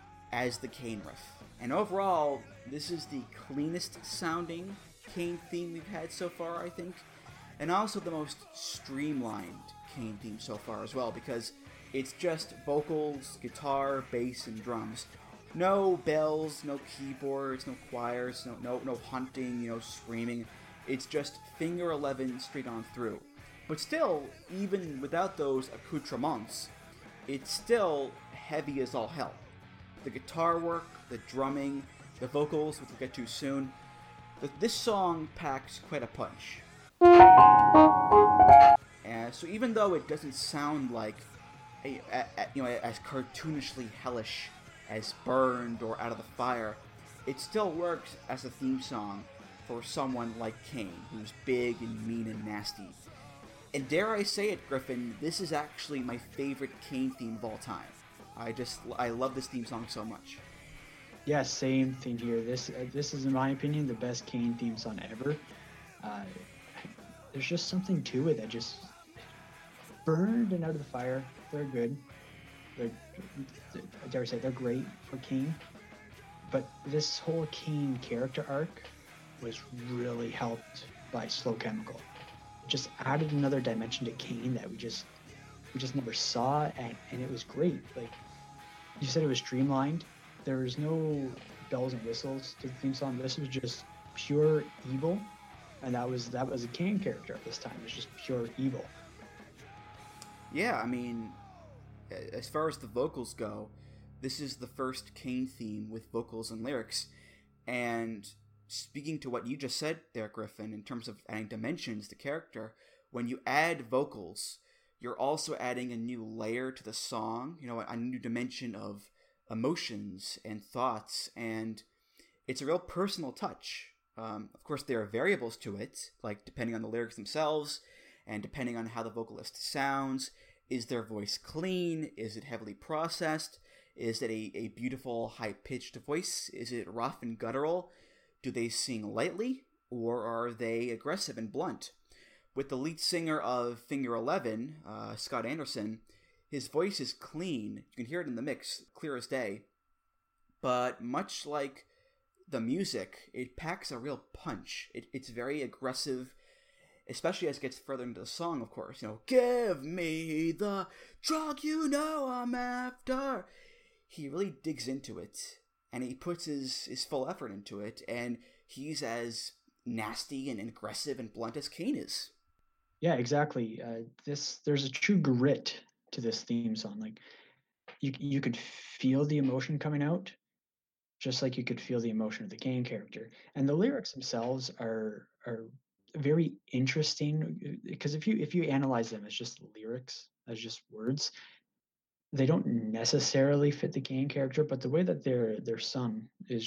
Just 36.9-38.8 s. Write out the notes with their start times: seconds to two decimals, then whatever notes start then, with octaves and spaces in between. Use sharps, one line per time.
37.01 F4
37.19 F#5 A#5
37.37 G#5 C6
37.74 D#4 A#5 C#6
38.11 G#4 G#5 C6
38.39 F#5
38.48 F5 G#5